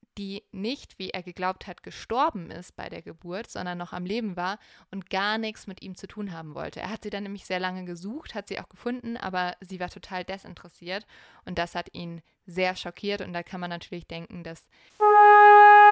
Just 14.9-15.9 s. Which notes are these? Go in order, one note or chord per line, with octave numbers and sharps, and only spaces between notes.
G#4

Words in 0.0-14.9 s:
die nicht, wie er geglaubt hat, gestorben ist bei der Geburt, sondern noch am Leben war und gar nichts mit ihm zu tun haben wollte. Er hat sie dann nämlich sehr lange gesucht, hat sie auch gefunden, aber sie war total desinteressiert und das hat ihn sehr schockiert und da kann man natürlich denken, dass